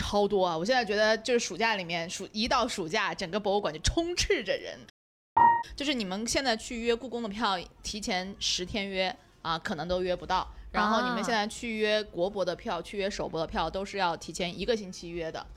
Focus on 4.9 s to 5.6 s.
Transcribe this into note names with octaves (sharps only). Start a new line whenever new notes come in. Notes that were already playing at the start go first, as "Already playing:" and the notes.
A#5